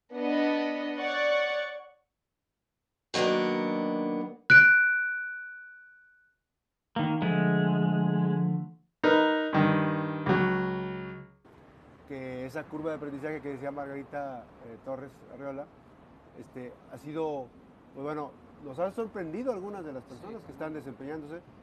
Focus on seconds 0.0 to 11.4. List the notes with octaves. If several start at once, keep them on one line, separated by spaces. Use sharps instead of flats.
B3 D4 D#5
C#5 D5 F#5 C#6
D#3 F#3 A#3 B3 D4
F#6 D7
D#3 A#3
D3 F3 G#3 A3
D#4 A#4 B4
G2 D#3
C#2 F#3